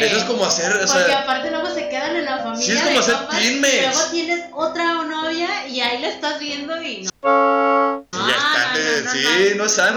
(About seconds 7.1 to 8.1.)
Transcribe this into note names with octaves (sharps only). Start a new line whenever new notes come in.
C#4 A4 C#5 F5